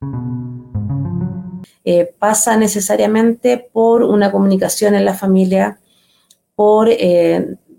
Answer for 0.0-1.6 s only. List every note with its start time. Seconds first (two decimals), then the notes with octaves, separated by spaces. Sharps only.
0.02 C#3
0.13 B2
0.75 G#2
0.90 C#3
1.05 F3
1.21 F#3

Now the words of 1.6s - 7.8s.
eh, pasa necesariamente por una comunicación en la familia, por eh,